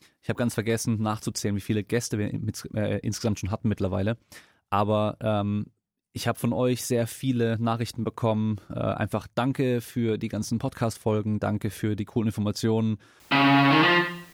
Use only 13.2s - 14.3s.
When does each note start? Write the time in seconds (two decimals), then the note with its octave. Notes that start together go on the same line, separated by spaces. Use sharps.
13.32 C#3
13.70 D#3
13.83 F3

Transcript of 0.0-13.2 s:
Ich habe ganz vergessen nachzuzählen, wie viele Gäste wir mit, äh, insgesamt schon hatten mittlerweile. Aber ähm, ich habe von euch sehr viele Nachrichten bekommen. Äh, einfach danke für die ganzen Podcast-Folgen, danke für die coolen Informationen,